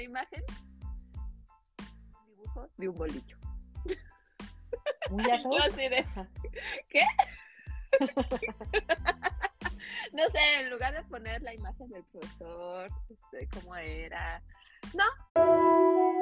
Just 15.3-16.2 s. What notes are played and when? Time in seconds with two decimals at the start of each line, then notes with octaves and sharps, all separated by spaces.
15.36 E4 F#4 E5
15.56 B5
15.75 F#4
15.95 F#5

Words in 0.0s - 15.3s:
imagen un dibujo de un bolillo. ¿qué? no sé, en lugar de poner la imagen del profesor, este, cómo era, no,